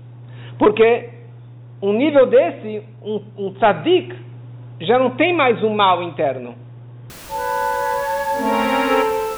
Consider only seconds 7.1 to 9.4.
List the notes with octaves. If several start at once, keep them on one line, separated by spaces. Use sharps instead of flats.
B4 C#5 A5
A3 C4 C#4 A#4
A4 C5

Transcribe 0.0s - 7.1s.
Porque um nível desse, um, um tzadik, já não tem mais um mal interno